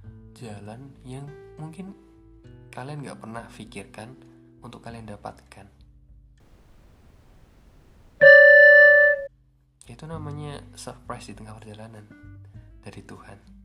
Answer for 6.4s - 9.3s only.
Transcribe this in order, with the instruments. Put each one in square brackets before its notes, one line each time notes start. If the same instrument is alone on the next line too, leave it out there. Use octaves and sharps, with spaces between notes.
[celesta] C#5 A6 [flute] D5